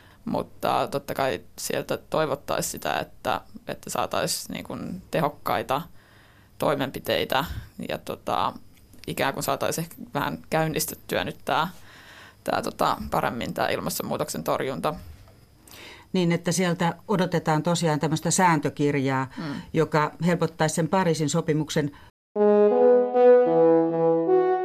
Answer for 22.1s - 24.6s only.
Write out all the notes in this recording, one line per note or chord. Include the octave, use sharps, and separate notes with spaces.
G#3
B3
B3
E3
E3
F#4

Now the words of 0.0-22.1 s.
Mutta totta kai sieltä toivottaisiin sitä, että, että saataisiin niin kuin tehokkaita toimenpiteitä ja tota, ikään kuin saataisiin ehkä vähän käynnistettyä nyt tämä, tämä tota, paremmin tämä ilmastonmuutoksen torjunta. Niin, että sieltä odotetaan tosiaan tämmöistä sääntökirjaa, mm. joka helpottaisi sen Pariisin sopimuksen